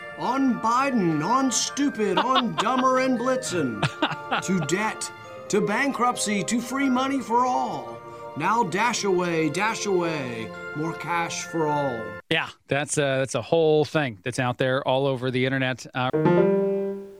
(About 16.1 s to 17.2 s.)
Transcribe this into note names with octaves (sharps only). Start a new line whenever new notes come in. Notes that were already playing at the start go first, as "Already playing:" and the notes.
D#3
F3
G3